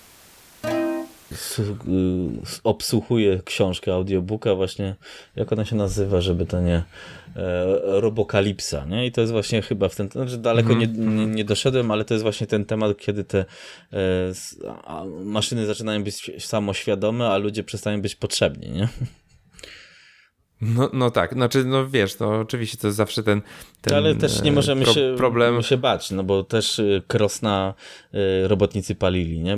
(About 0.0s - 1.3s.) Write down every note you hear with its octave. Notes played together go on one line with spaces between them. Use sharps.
C4 D#4 E4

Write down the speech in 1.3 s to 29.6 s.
S, y, obsłuchuję książkę, audiobooka właśnie, jak ona się nazywa, żeby to nie e, Robokalipsa, nie? I to jest właśnie chyba w ten, znaczy daleko mm -hmm. nie, nie, nie, doszedłem, ale to jest właśnie ten temat, kiedy te e, maszyny zaczynają być samoświadome, a ludzie przestają być potrzebni, nie? No, no tak, znaczy, no wiesz, to oczywiście to jest zawsze ten. ten Ale też nie możemy pro, się, problem. się bać, no bo też y, krosna y, robotnicy palili, nie?